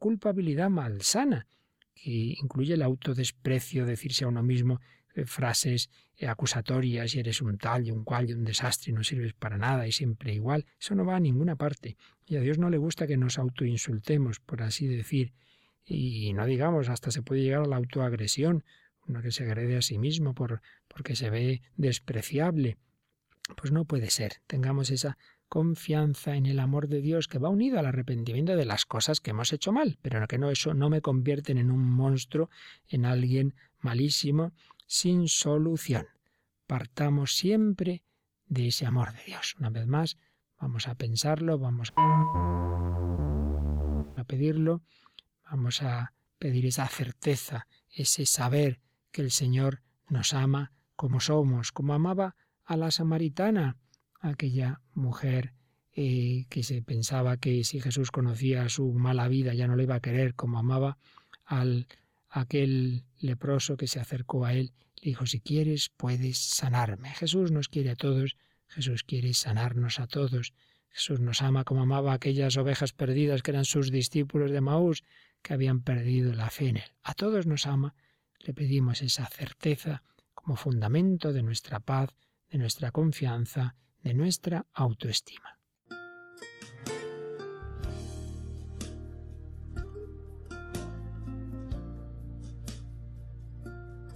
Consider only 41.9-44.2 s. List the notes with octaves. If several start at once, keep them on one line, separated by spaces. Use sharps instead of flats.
D#3 B5
F2
D2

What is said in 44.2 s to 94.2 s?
a pedirlo, vamos a pedir esa certeza, ese saber que el Señor nos ama como somos, como amaba a la samaritana, aquella mujer eh, que se pensaba que si Jesús conocía su mala vida ya no le iba a querer como amaba al aquel leproso que se acercó a él, le dijo, si quieres puedes sanarme. Jesús nos quiere a todos, Jesús quiere sanarnos a todos. Jesús nos ama como amaba a aquellas ovejas perdidas que eran sus discípulos de Maús, que habían perdido la fe en él. A todos nos ama, le pedimos esa certeza como fundamento de nuestra paz, de nuestra confianza, de nuestra autoestima.